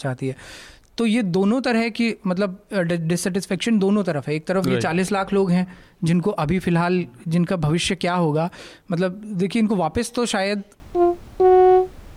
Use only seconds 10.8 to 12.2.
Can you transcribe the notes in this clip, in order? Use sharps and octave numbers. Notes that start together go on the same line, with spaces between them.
F4
F#4